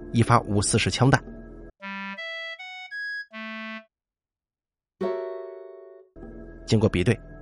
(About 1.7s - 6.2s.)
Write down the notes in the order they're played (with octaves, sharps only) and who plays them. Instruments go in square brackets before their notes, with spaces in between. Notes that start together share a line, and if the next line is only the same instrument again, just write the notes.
[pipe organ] G3
E5
F#5
G#6
A3
[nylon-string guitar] F#4 G4 A4 A#4 C#5 E5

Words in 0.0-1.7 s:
一发五四式枪弹。